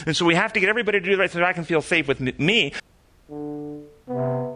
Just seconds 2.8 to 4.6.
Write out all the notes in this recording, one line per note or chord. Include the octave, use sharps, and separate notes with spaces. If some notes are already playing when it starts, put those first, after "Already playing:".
D3
C3 B3